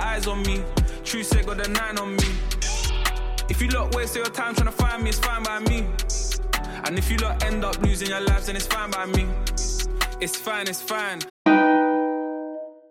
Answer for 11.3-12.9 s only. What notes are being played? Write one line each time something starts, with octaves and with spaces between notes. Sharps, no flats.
D#4 B4 G5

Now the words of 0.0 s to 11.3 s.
eyes on me. True said, got the nine on me. If you lot waste your time trying to find me, it's fine by me. And if you lot end up losing your lives, then it's fine by me. It's fine, it's fine.